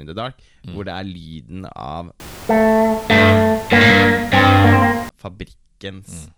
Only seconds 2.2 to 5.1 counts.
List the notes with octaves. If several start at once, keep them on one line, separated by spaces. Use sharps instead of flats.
A3
G2 A3
G2 A#3
A2
G2
G2 C4
A#3
C4
A#3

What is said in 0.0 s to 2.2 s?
in the Dark, Mm. hvor det er lyden av